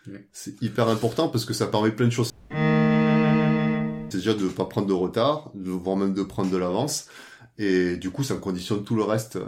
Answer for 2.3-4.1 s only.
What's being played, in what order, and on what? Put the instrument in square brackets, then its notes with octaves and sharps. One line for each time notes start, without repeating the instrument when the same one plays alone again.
[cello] D#3 A3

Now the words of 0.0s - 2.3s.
C'est hyper important parce que ça permet plein de choses.